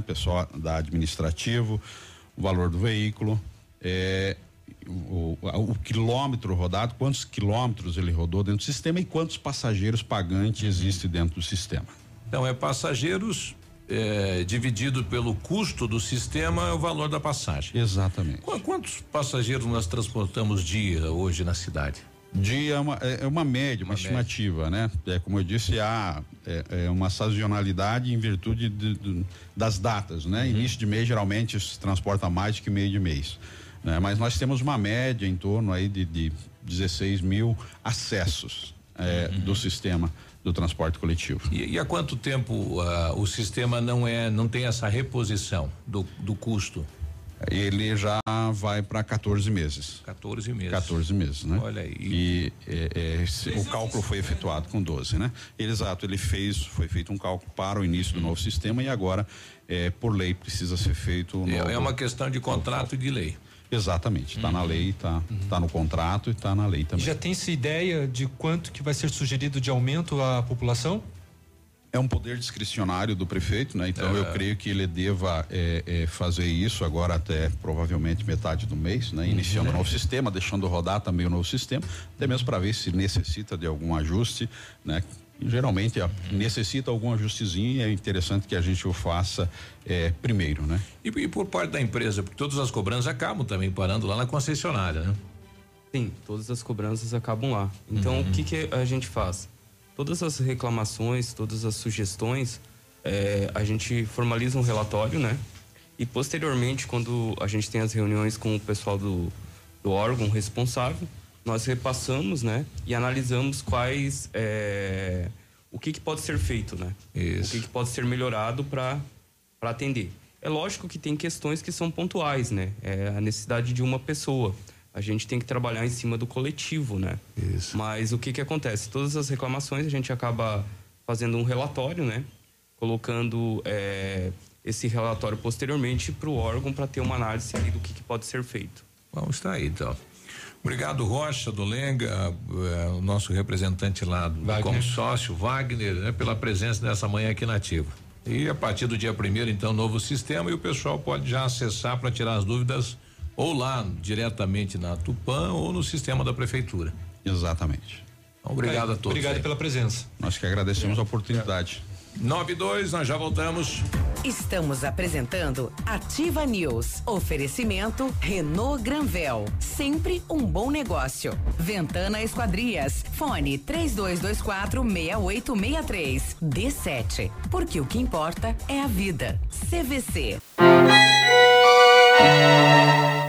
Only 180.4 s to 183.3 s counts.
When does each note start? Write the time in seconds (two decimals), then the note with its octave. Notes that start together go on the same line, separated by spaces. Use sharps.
180.58 C3 F3
180.89 G#5 B6
181.25 B4 F#5
181.63 D6
182.14 D3 E5 A#5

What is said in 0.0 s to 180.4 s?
Pessoal da administrativo, o valor do veículo, é, o, o, quilômetro rodado, quantos quilômetros ele rodou dentro do sistema e quantos passageiros pagantes existe dentro do sistema. Então é passageiros é, dividido pelo custo do sistema é o valor da passagem. Exatamente. Qu quantos passageiros nós transportamos dia hoje na cidade? Dia é uma, é, é uma média, uma, uma estimativa, média. né? É, como eu disse, há é, é uma sazonalidade em virtude de, de, das datas, né? Uhum. Início de mês geralmente se transporta mais do que meio de mês. Né? Mas nós temos uma média em torno aí de, de 16 mil acessos é, uhum. do sistema do transporte coletivo. E, e há quanto tempo uh, o sistema não é, não tem essa reposição do, do custo? Ele já vai para 14 meses. 14 meses. 14 meses, né? Olha aí. E é, é, o cálculo foi efetuado com 12, né? Exato, ele fez, foi feito um cálculo para o início do novo sistema e agora, é, por lei, precisa ser feito. Um é, novo, é uma questão de contrato e de lei. Exatamente, está uhum. na lei, está uhum. tá no contrato e está na lei também. Já tem-se ideia de quanto que vai ser sugerido de aumento à população? É um poder discricionário do prefeito, né? Então é. eu creio que ele deva é, é, fazer isso agora até provavelmente metade do mês, né? Iniciando o uhum. novo sistema, deixando rodar também o novo sistema, até mesmo para ver se necessita de algum ajuste, né? Geralmente uhum. necessita algum ajustezinho e é interessante que a gente o faça é, primeiro, né? E, e, por parte da empresa, porque todas as cobranças acabam também parando lá na concessionária, né? Sim, todas as cobranças acabam lá. Então, uhum. o que, que a gente faz? Todas as reclamações, todas as sugestões, é, a gente formaliza um relatório, né? E posteriormente, quando a gente tem as reuniões com o pessoal do, do órgão responsável, nós repassamos, né? E analisamos quais é, o que, que, pode ser feito, né? Isso. O que, que pode ser melhorado para atender. É lógico que tem questões que são pontuais, né? É a necessidade de uma pessoa. A gente tem que trabalhar em cima do coletivo, né? Isso. Mas o que que acontece? Todas as reclamações a gente acaba fazendo um relatório, né? Colocando é, esse relatório posteriormente para o órgão para ter uma análise do que, que pode ser feito. Vamos estar aí, então. Obrigado, Rocha do Lenga, eh, o nosso representante lá do como sócio, Wagner, né, pela presença nessa manhã aqui nativa. E a partir do dia primeiro, então, novo sistema e o pessoal pode já acessar para tirar as dúvidas ou lá diretamente na Tupã ou no sistema da prefeitura. Exatamente. Então, obrigado é, a todos. Obrigado aí. pela presença. Nós que agradecemos é. a oportunidade. Nove dois, nós já voltamos. Estamos apresentando Ativa News. Oferecimento Renault Granvel. Sempre um bom negócio. Ventana Esquadrias. Fone 3224 6863. D7. Porque o que importa é a vida. CVC.